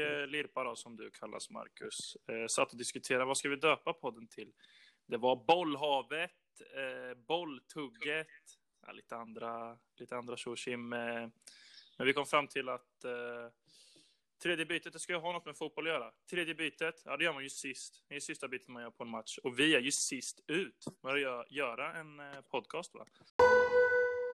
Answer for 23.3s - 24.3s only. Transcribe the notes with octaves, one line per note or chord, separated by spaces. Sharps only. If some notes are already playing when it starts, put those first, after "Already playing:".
B4